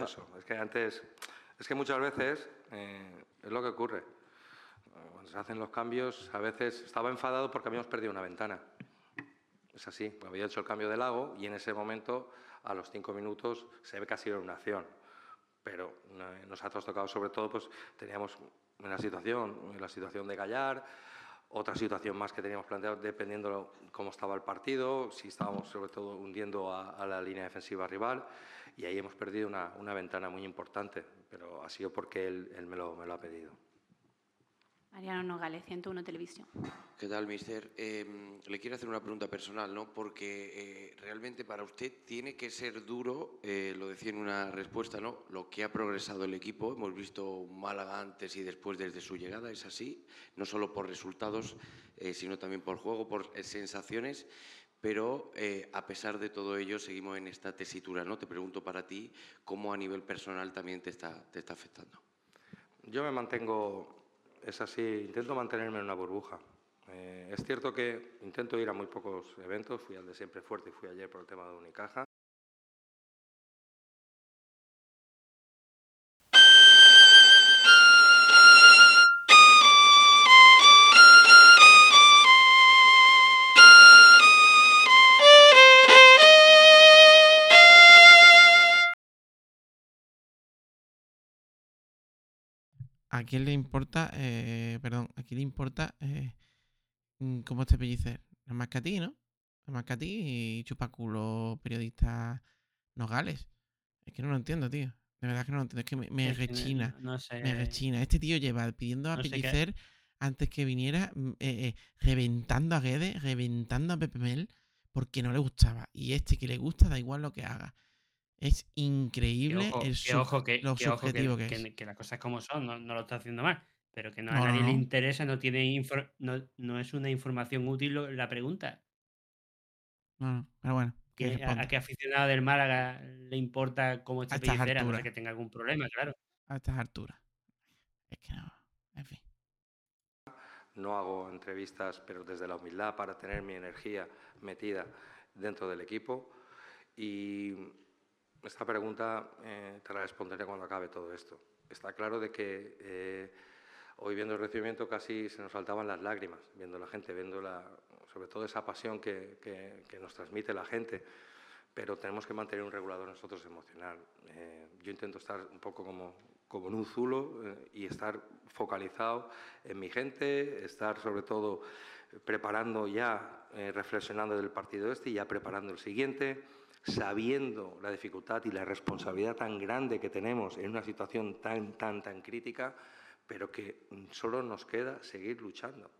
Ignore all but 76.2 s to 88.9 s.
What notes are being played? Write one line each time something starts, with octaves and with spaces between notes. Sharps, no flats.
G6
F6
F6
D#6
D6
C6
D6
F6
F6
D#6
D6
C6
F6
D#6
C6
D5
C5
C5
D#5
F5